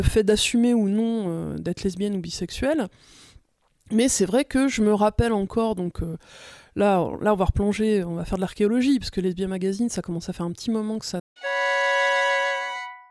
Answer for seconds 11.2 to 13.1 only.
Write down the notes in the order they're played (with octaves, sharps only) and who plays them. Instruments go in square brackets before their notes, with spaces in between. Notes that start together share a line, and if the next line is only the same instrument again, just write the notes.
[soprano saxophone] C#5 [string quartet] F#5 B5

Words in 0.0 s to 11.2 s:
fait d'assumer ou non d'être lesbienne ou bisexuelle. Mais c'est vrai que je me rappelle encore, donc là, on- là on va replonger, on va faire de l'archéologie, parce que Lesbien Magazine, ça commence à faire un petit moment que ça